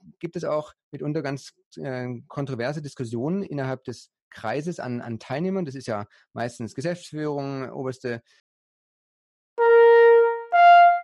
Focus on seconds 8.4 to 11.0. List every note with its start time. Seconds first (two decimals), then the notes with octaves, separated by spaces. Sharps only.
9.59 A#4
10.53 F5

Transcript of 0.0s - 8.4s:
gibt es auch mitunter ganz äh, kontroverse Diskussionen innerhalb des Kreises an, an Teilnehmern. Das ist ja meistens Geschäftsführung, oberste